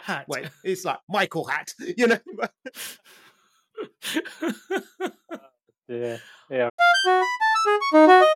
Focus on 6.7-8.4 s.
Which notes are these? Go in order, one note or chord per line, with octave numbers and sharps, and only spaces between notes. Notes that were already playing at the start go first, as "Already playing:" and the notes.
F5
G6
F#4
B5
A5
E6
G#4
C#6
D#4
F#4
D#5